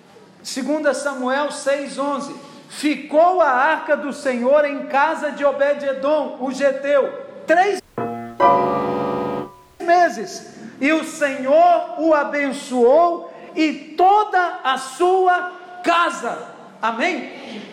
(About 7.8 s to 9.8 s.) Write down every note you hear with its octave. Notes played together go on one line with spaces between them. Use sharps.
A#2 A#4
D2 G2 C#3 F#4 C#5 F5 B5 D6